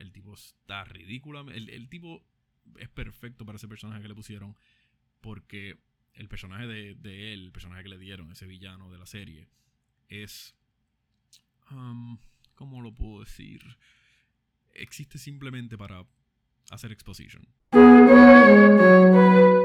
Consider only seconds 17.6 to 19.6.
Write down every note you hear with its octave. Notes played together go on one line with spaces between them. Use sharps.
B3 G#4
B3 C#5
G#3
F#3 C#5
B4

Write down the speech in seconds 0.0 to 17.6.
El tipo está ridículamente. El, el tipo es perfecto para ese personaje que le pusieron. Porque el personaje de, de, él, el personaje que le dieron, ese villano de la serie, es. Um, ¿Cómo lo puedo decir? Existe simplemente para hacer exposition.